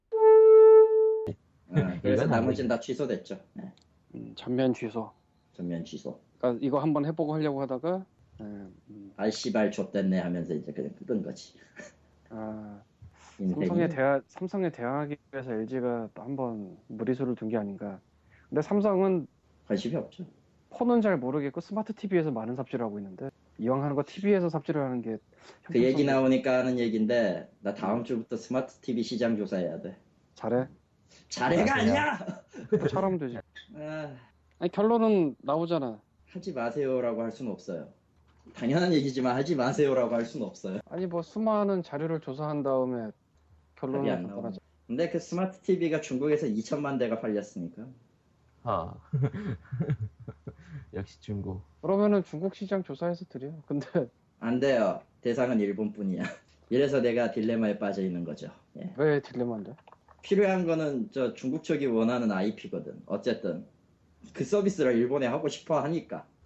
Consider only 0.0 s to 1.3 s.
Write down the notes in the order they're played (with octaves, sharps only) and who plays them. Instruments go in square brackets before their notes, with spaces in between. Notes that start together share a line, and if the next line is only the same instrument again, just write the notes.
[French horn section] A4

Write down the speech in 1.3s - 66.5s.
됐지. 어, 그래서 나머지는 다 취소됐죠. 네, 음, 전면 취소. 전면 취소. 그러니까 이거 한번 해보고 하려고 하다가 예, 음, 알씨발 좆됐네 하면서 이제 그냥 끄던 거지. 아. 삼성에 대하 삼성에 대항하기 위해서 LG가 또 한번 무리수를 둔 게 아닌가. 근데 삼성은 관심이 없죠. 폰은 잘 모르겠고 스마트 TV에서 많은 삽질을 하고 있는데 이왕 하는 거 TV에서 삽질을 하는 게 그 얘기 나오니까 하는 얘기인데 나 다음 주부터 스마트 TV 시장 조사해야 돼. 잘해. 맞아요. 아니야. 뭐 잘하면 되지. 아, 아니 결론은 나오잖아. 하지 마세요라고 할 수는 없어요. 당연한 얘기지만 하지 마세요라고 할 수는 없어요. 아니 뭐 수많은 자료를 조사한 다음에 결론을 안. 바꿔라죠. 근데 그 스마트 TV가 중국에서 2천만 대가 팔렸으니까 어. 역시 중국. 그러면은 중국 시장 조사해서 드려. 근데 안 돼요. 대상은 일본뿐이야. 이래서 내가 딜레마에 빠져 있는 거죠. 예. 왜 딜레마인데? 필요한 거는 저 중국 쪽이 원하는 IP거든. 어쨌든 그 서비스를 일본에 하고 싶어 하니까